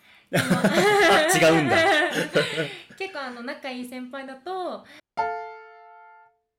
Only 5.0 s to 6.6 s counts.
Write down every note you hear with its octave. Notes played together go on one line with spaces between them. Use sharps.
A4 F5